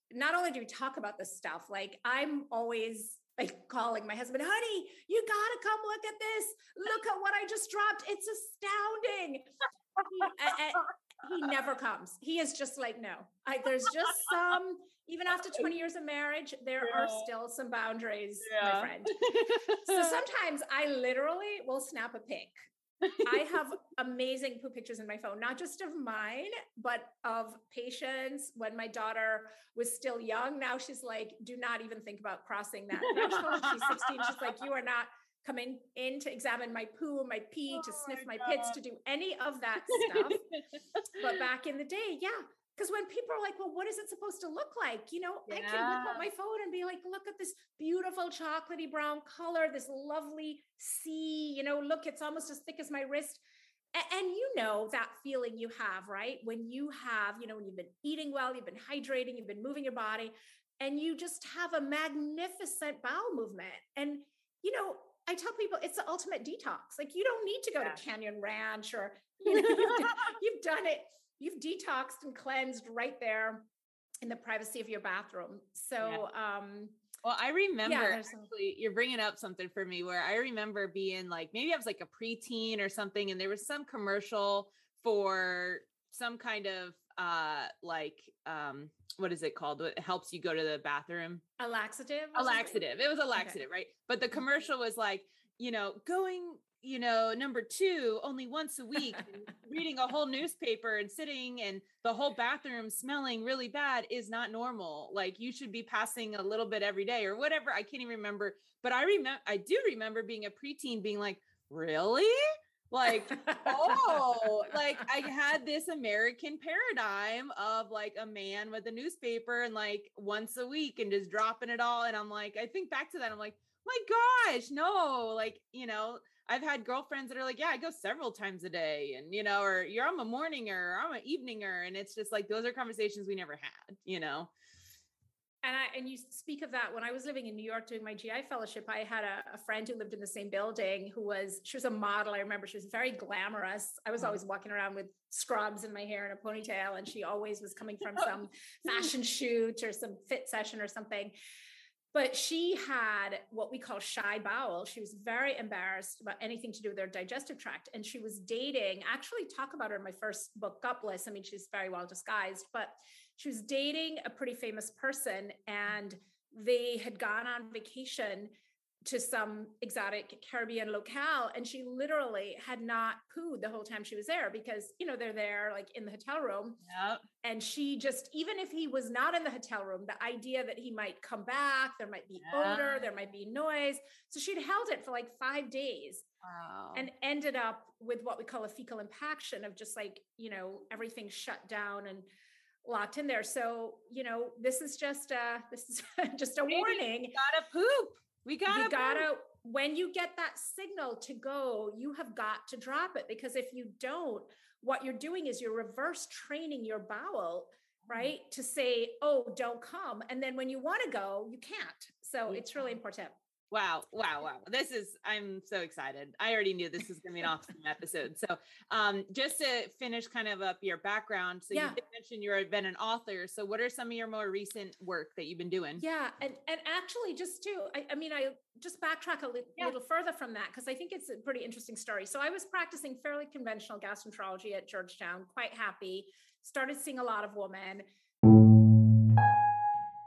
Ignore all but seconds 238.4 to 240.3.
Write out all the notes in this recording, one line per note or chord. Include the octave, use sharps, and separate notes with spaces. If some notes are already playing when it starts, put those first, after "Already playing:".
A2
G#5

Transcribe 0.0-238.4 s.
not only do we talk about this stuff like i'm always like calling my husband, honey, you gotta come look at this. Look at what I just dropped. It's astounding. he, he never comes. He is just like, no. I, there's just some, even after 20 years of marriage, there yeah. are still some boundaries, yeah. my friend. so sometimes I literally will snap a pic I have amazing poo pictures in my phone, not just of mine, but of patients when my daughter was still young. Now she's like, do not even think about crossing that threshold. she's 16. She's like, you are not coming in to examine my poo, and my pee, oh to sniff my, my pits, to do any of that stuff. but back in the day, yeah, because when people are like, well, what is it supposed to look like? You know, yeah. I can whip up my phone and be like, look at this beautiful chocolatey brown color, this lovely sea, you know, look, it's almost as thick as my wrist. And you know that feeling you have, right? When you have, you know, when you've been eating well, you've been hydrating, you've been moving your body, and you just have a magnificent bowel movement. And, you know, I tell people it's the ultimate detox. Like you don't need to go yeah. to Canyon Ranch or you know, you've, you've done it you've detoxed and cleansed right there in the privacy of your bathroom. So, yeah. um, well, I remember yeah, actually, you're bringing up something for me where I remember being like, maybe I was like a preteen or something, and there was some commercial for some kind of uh like um what is it called what helps you go to the bathroom a laxative a laxative it was a laxative okay. right but the mm-hmm. commercial was like you know going you know, number two, only once a week, reading a whole newspaper and sitting and the whole bathroom smelling really bad is not normal. Like you should be passing a little bit every day or whatever. I can't even remember. But I remember, I do remember being a preteen being like, really? Like, oh, like I had this American paradigm of like a man with a newspaper and like once a week and just dropping it all. And I'm like, I think back to that. I'm like, my gosh, no, like, you know, I've had girlfriends that are like, yeah, I go several times a day, and you know, or you're I'm a morninger, or I'm an eveninger, and it's just like those are conversations we never had, you know. And I and you speak of that when I was living in New York doing my GI fellowship, I had a, a, friend who lived in the same building who was she was a model. I remember she was very glamorous. I was mm-hmm. always walking around with scrubs in my hair and a ponytail, and she always was coming from some fashion shoot or some fit session or something but she had what we call shy bowel. She was very embarrassed about anything to do with her digestive tract. And she was dating, actually, talk about her in my first book, Gutbliss. I mean, she's very well disguised, but she was dating a pretty famous person and they had gone on vacation to some exotic Caribbean locale. And she literally had not pooed the whole time she was there because, you know, they're there like in the hotel room. Yep. And she just, even if he was not in the hotel room, the idea that he might come back, there might be yeah. odor, there might be noise. So she'd held it for like five days. Wow. And ended up with what we call a fecal impaction of just like, you know, everything shut down and locked in there. So, you know, this is just a this is just a warning. gotta poop. We gotta, you gotta, when you get that signal to go, you have got to drop it because if you don't, what you're doing is you're reverse training your bowel, mm. right? To say, oh, don't come. And then when you want to go, you can't. So yeah. it's really important. Wow, wow, wow. This is I'm so excited. I already knew this was gonna be an awesome episode. So um just to finish kind of up your background. So yeah. you did mention you've been an author. So what are some of your more recent work that you've been doing? Yeah, and and actually just to I, I mean I just backtrack a li- yeah. little further from that because I think it's a pretty interesting story. So I was practicing fairly conventional gastroenterology at Georgetown, quite happy, started seeing a lot of women